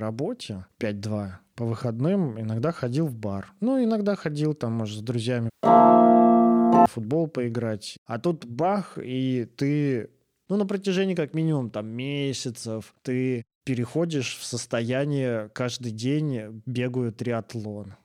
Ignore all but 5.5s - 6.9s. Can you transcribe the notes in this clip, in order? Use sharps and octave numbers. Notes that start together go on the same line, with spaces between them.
F3 A#3 E5
F3 A4